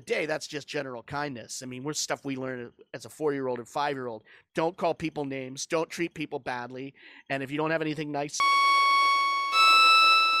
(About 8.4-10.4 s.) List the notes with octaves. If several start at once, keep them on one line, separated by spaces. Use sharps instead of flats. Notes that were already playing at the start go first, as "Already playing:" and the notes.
Already playing: C#6
E6